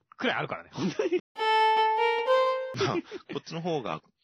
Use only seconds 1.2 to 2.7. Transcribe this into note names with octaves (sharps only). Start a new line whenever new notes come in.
A4
A#4
C5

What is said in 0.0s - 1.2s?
くらいあるからね。本当に？